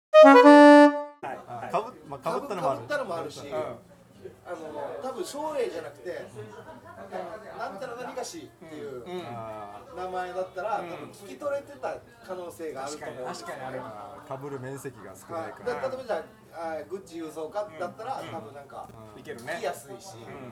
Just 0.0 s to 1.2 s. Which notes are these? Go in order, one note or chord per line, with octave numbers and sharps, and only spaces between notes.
D#5
C#4
B4
D4